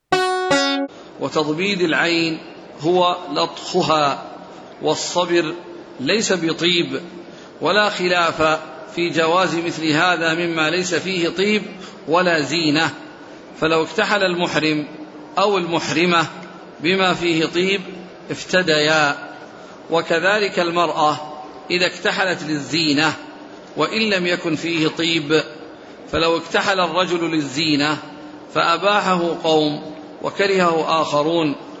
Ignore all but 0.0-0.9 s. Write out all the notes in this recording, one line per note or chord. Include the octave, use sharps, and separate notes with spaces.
F#4
C#4